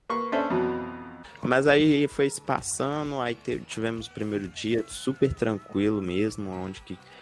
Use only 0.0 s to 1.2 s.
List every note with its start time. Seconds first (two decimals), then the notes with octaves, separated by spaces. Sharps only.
0.09 A#3 B4 C#6
0.32 C#4 D4 A4 C5 E5
0.50 F2 B2 E3 F#3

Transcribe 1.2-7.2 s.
Mas aí foi se passando, aí tivemos o primeiro dia super tranquilo mesmo, onde que,